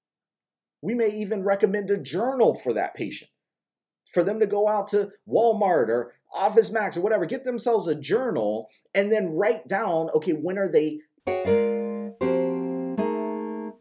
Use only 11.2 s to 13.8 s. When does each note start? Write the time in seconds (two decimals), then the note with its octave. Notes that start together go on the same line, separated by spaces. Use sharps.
11.27 F#4 G#4 C#5 F#5 G5
11.45 G#3 F4 A#4 D5 F5
12.21 F3 A#3 C4 F#4 G4 C5
12.97 A3 A#3 D#4 G#4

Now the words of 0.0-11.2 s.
We may even recommend a journal for that patient. For them to go out to walmart or office max or whatever get themselves a journal and then write down okay when are they